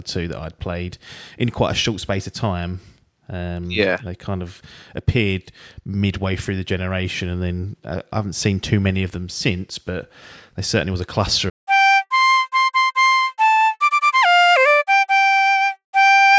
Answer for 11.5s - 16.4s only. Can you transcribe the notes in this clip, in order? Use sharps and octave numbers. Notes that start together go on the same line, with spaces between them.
G5
C6
C6
C6
C6
A5
D6
D6
D6
C6
F5
C5
D5
G5
G5
G5